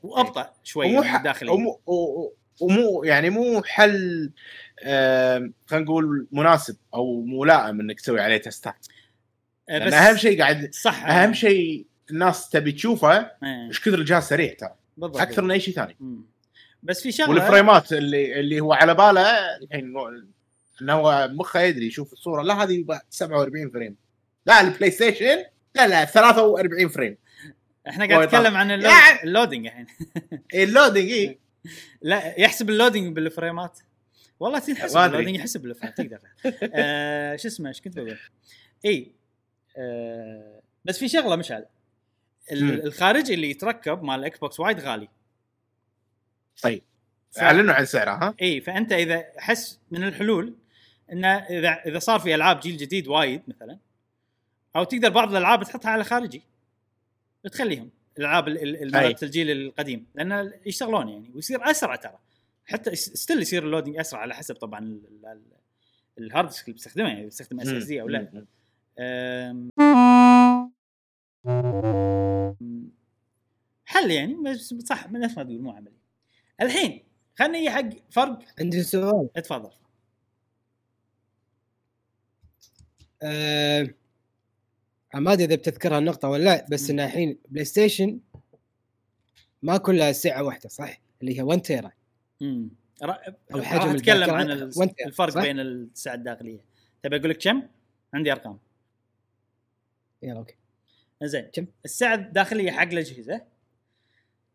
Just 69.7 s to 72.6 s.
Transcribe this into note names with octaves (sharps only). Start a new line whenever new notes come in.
D4
B3
B2
B2
G2
A2
G2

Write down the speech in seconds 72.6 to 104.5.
حل يعني. بس صح من نفس ما تقول مو عملي. الحين خلني نجي حق فرق. عندي سؤال. اتفضل. أنا ما أدري إذا بتذكرها النقطة ولا لا بس. انه الحين بلاي ستيشن ما كلها سعه واحدة صح؟ اللي هي 1 تيرا امم راح حجم أتكلم عن الفرق؟ بين السعة الداخلية. تبي أقول لك كم؟ عندي أرقام. يلا أوكي. زين. كم؟ السعة الداخلية حق الأجهزة